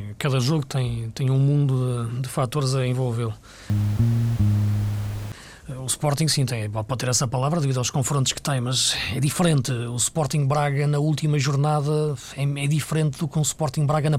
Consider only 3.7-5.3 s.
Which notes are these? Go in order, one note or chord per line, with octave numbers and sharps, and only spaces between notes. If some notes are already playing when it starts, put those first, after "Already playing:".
Already playing: G#2
A#2
G#2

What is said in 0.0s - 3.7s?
Cada jogo tem, tem um mundo de, de fatores a envolvê-lo.